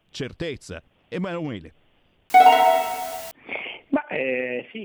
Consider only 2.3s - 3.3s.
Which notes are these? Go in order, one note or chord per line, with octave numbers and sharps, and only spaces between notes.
F#5
E5
A#5
E5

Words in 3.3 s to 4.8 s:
Ma eh, sì,